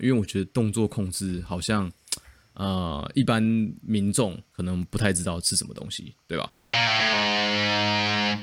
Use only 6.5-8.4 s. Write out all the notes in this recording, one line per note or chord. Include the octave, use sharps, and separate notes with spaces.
A#2
A2
A2
G#2